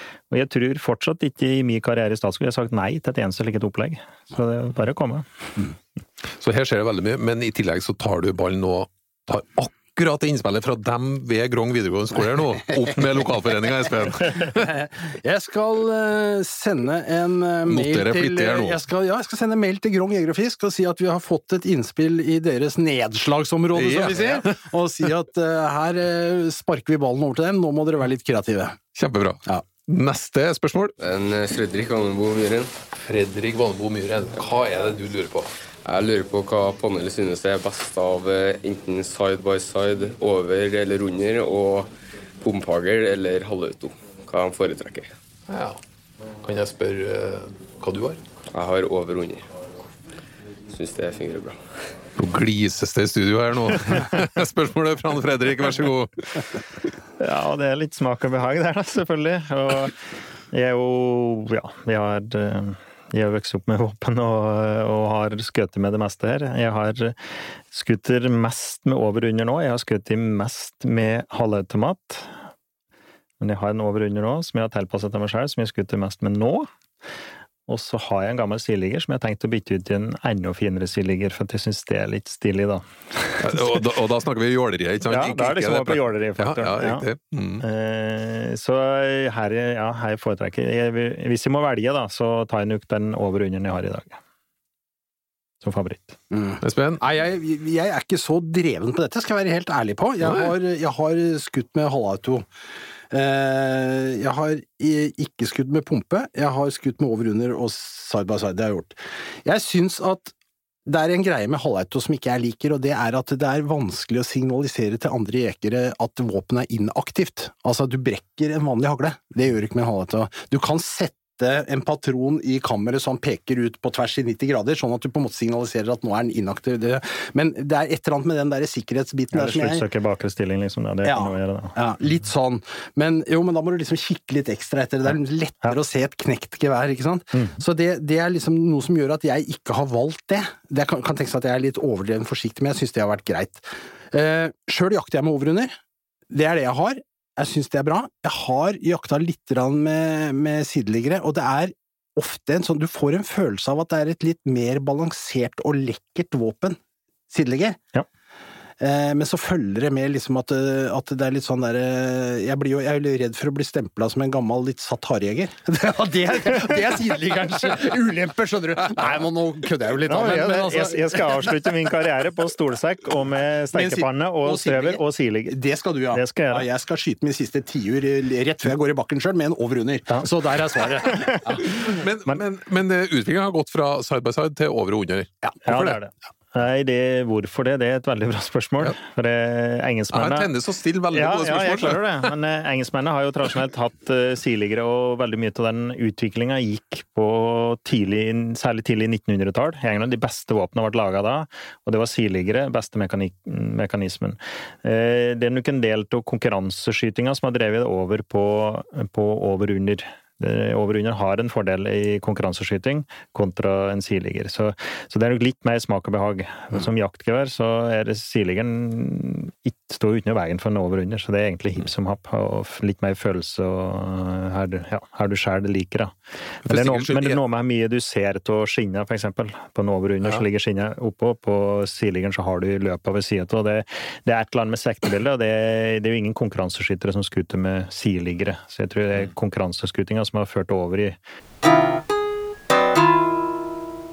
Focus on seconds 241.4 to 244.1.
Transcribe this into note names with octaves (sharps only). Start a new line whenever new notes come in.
C3 D#3 E4 F4
G#4
F#3 C4 B4 D5 D#5
D#3 E4 F4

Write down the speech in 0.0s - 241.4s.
Og jeg tror fortsatt ikke i min karriere i Statskog jeg har sagt nei til et eneste slikt opplegg. Så det er bare å komme. Så her skjer det veldig mye, men i tillegg så tar du ballen og tar akkurat det innspillet fra dem ved Grong videregående skole her nå, opp med lokalforeninga, Espen. Jeg skal eh, sende en eh, mail til jeg skal, Ja, jeg skal sende en mail til Grong Jeger og Fisk og si at vi har fått et innspill i deres nedslagsområde, som vi sier. Og si at uh, her sparker vi ballen over til dem, nå må dere være litt kreative. Kjempebra. Neste spørsmål. En eh, Fredrik Vannebo Myhren. Fredrik Vannebo Myhren, hva er det du lurer på? Jeg lurer på hva panelet synes er best av eh, enten side by side, over eller under, og pumphagl eller halvauto. Hva de foretrekker. Ja. Kan jeg spørre eh, hva du har? Jeg har over og under. Syns det fungerer bra. Nå glises det i studio her nå. Spørsmålet fra Fredrik, vær så god. Ja, det er litt smak og behag der, da, selvfølgelig. Og jeg er jo Ja, jeg har eh, jeg har vokst opp med våpen og, og har skutt med det meste her. Jeg har skutt mest med over og under nå. Jeg har skutt mest med halvautomat. Men jeg har en over og under nå som jeg har tilpasset til meg selv, som jeg skutter mest med nå. Og så har jeg en gammel sideligger som jeg har tenkt å bytte ut i en enda finere sideligger, for at jeg syns det er litt stilig, da. Og da, og da snakker vi jåleriet, ikke sant? Ja, da er det liksom på jålerifaktoren. Ja, ja. Mm. Eh, Så her, ja, her foretrekker jeg Hvis jeg må velge, da, så tar jeg nok den over og under jeg har i dag. Som favoritt. Espen? Nei, jeg, jeg er ikke så dreven på dette, skal jeg være helt ærlig på. Jeg har, jeg har skutt med halvauto. Eh, Jeg har ikke skutt med pumpe, jeg har skutt med over og side by side. Det har jeg gjort. Jeg syns at det er en greie med halvauto som ikke jeg liker, og det er at det er vanskelig å signalisere til andre jekere at våpenet er inaktivt. Altså, du brekker en vanlig hagle. Det gjør du ikke med en halvauto. Du kan sette en patron i kammeret som peker ut på tvers i 90 grader, sånn at du på en måte signaliserer at nå er den inaktiv. Men det er et eller annet med den der sikkerhetsbiten Ja, der som jeg Sluttsøker bakre stilling, liksom. Da. Det Ja. kan du gjøre, da. ja, litt sånn. Men jo, men da må du liksom kikke litt ekstra etter det. Er lettere å se et knekt gevær, ikke sant. Så det, det er liksom noe som gjør at jeg ikke har valgt det. Det kan, kan tenkes at jeg er litt overdreven forsiktig, men jeg syns det har vært greit. Uh, Sjøl jakter jeg med overhunder. Det er det jeg har. Jeg syns det er bra. Jeg har jakta litt med, med sideliggere, og det er ofte en sånn Du får en følelse av at det er et litt mer balansert og lekkert våpen, sideligger. Ja. Eh, Men så følger det med liksom at, eh, at det er litt sånn der eh, Jeg blir jo jeg er jo redd for å bli stempla som en gammel, litt satt harejeger. Det, er- det er sideliggerens ulemper, skjønner du. Nei, men nå kødder jeg jo litt. Ja, men- jeg, men altså- jeg, jeg skal avslutte min karriere på stolsekk og med stekepanne og strever og sideligger. Det skal du, ja. Det skal jeg ja. Jeg skal skyte min siste tiur rett før jeg går i bakken sjøl, med en over-under. Så der er svaret. Men, men, men utviklingen har gått fra side by side til over og under. Ja, Ja, Hvorfor det er det. Nei, det, hvorfor det? Det er et veldig bra spørsmål. For det, Jeg har engelskmennene en tendens til å stille veldig ja, gode ja, jeg klarer det. Men eh, engelskmennene har jo tradisjonelt hatt eh, siligere, og veldig mye av den utviklinga gikk på tidlig, særlig tidlig 1900-tall. I England de beste våpnene ble laga da, og det var siligere, beste mekanik mekanismen. Eh, det er nok en del av konkurranseskytinga som har drevet det over på, på over-under. Over-under har en fordel i konkurranseskyting kontra en siligger. Så, så det er nok litt mer smak og behag. Som jaktgevær så er det siligeren står uten veien for en over-under, så det er egentlig hipp som happ. Og litt mer følelse og her, du- ja, her du sjæl liker, da. Men det, er noe, men det er noe med hvor mye du ser av skinnet, for eksempel. På en over-under Ja. så ligger skinnet oppå, på siligeren så har du løpet ved sida av. Det, det er et eller annet med sektebildet, og det, det er jo ingen konkurranseskyttere som skuter med sideliggere. Så jeg tror det er konkurranseskutinga som har ført over i